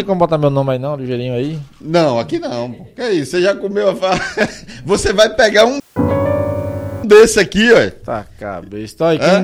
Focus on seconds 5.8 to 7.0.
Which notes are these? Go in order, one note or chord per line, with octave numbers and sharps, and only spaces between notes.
G#1 F#2 D3 B4
C#5
D5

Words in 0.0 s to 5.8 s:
tem como botar meu nome aí não, ligeirinho aí. Não, aqui não. Que isso? Você já comeu a. Você vai pegar um